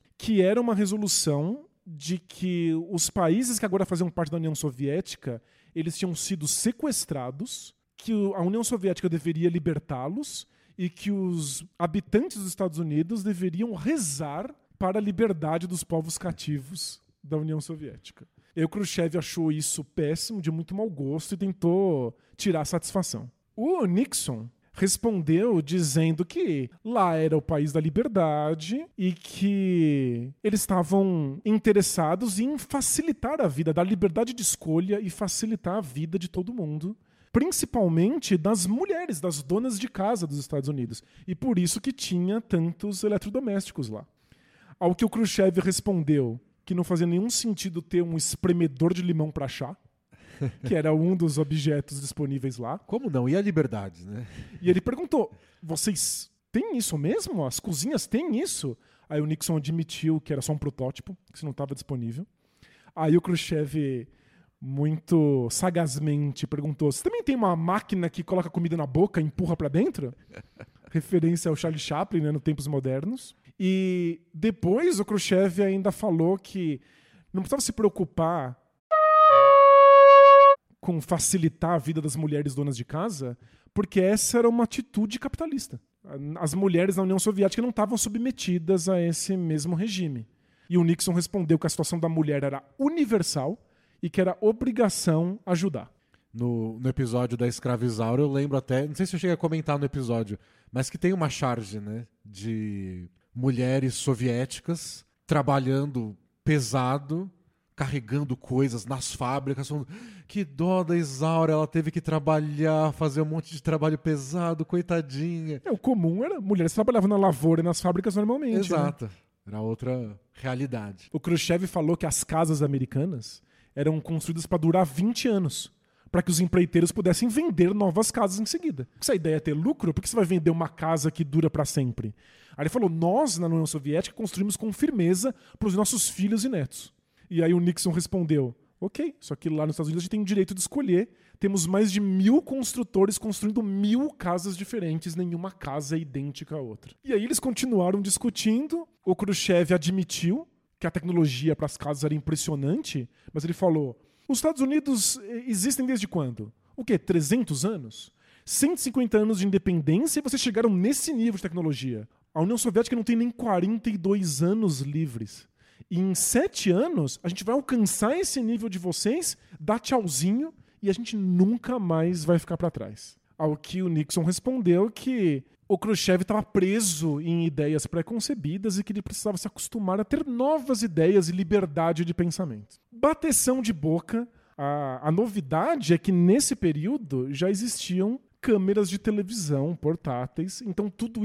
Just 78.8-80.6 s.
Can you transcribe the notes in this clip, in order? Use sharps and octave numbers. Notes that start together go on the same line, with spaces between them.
D#5
C#5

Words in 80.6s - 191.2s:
com facilitar a vida das mulheres donas de casa, porque essa era uma atitude capitalista. As mulheres na União Soviética não estavam submetidas a esse mesmo regime. E o Nixon respondeu que a situação da mulher era universal e que era obrigação ajudar no, no episódio da Escravizaura, eu lembro até, não sei se eu cheguei a comentar no episódio, mas que tem uma charge, né, de mulheres soviéticas trabalhando pesado, carregando coisas nas fábricas, falando, que dó da Isaura, ela teve que trabalhar, fazer um monte de trabalho pesado, coitadinha. É, o comum era mulheres trabalhavam na lavoura e nas fábricas normalmente. Né? Exato. Né? Era outra realidade. O Khrushchev falou que as casas americanas eram construídas para durar 20 anos para que os empreiteiros pudessem vender novas casas em seguida. Se a ideia é ter lucro, por que você vai vender uma casa que dura para sempre? Aí ele falou: nós, na União Soviética, construímos com firmeza para os nossos filhos e netos. E aí o Nixon respondeu: ok, só que lá nos Estados Unidos a gente tem o direito de escolher. Temos mais de mil construtores construindo mil casas diferentes, nenhuma casa é idêntica à outra. E aí eles continuaram discutindo. O Khrushchev admitiu que a tecnologia para as casas era impressionante, mas ele falou: os Estados Unidos eh, existem desde quando? O quê? 300 anos? 150 anos de independência e vocês chegaram nesse nível de tecnologia. A União Soviética não tem nem 42 anos livres. E em sete anos, a gente vai alcançar esse nível de vocês, dar tchauzinho e a gente nunca mais vai ficar para trás. Ao que o Nixon respondeu que o Khrushchev estava preso em ideias pré-concebidas e que ele precisava se acostumar a ter novas ideias e liberdade de pensamento. Bateção de boca. A, a novidade é que nesse período já existiam câmeras de televisão portáteis, então tudo